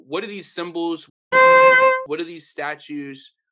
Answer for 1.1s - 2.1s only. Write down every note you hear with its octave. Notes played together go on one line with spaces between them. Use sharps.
C5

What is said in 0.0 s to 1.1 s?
what are these symbols?